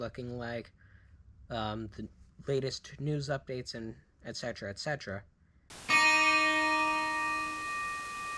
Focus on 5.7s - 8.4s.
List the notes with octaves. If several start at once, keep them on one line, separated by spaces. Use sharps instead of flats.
D#4 D6 A#6 D#7